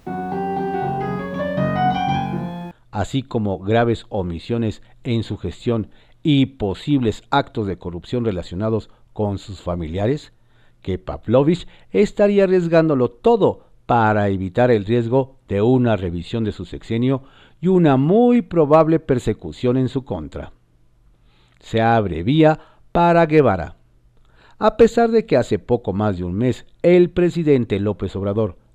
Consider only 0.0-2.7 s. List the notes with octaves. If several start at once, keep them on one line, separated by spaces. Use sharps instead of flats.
F#2 F#4
F#2 G4
F#2 G4
F#4
F#1 G4
G#4
F#2
C#5
F#2 C#5
D5
F#1 D#5
F#5
F#2
F#5
G5
F#1 G5
G#5
F3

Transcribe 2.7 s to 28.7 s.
así como graves omisiones en su gestión y posibles actos de corrupción relacionados con sus familiares, que Pavlovich estaría arriesgándolo todo para evitar el riesgo de una revisión de su sexenio y una muy probable persecución en su contra. Se abre vía para Guevara. A pesar de que hace poco más de un mes el presidente López Obrador